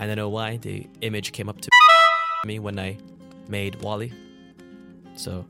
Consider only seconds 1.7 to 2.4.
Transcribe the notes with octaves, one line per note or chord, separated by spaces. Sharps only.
B5
D#6
E5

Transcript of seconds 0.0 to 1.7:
I don't know why the image came up to